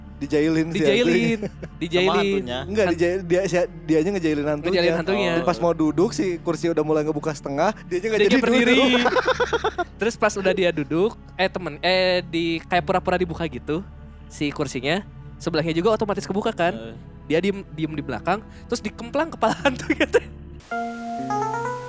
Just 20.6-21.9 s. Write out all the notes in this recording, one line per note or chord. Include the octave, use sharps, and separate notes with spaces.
A#3 F5
C3
G#4
A4
A#4
B4